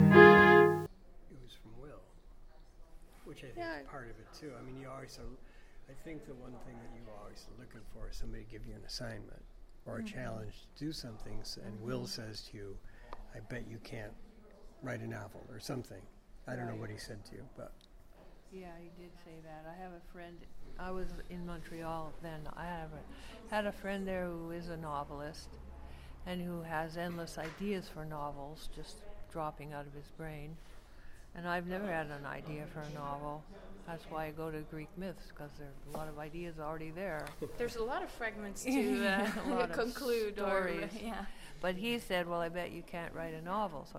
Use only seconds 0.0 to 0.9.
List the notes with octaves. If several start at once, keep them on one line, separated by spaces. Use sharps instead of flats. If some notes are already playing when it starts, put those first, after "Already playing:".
Already playing: G2 D#3
F4 G#4